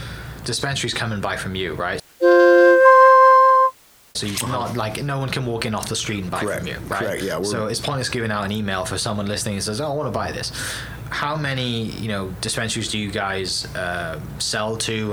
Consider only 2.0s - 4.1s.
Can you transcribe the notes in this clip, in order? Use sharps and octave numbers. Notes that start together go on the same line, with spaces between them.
F4 C5
C6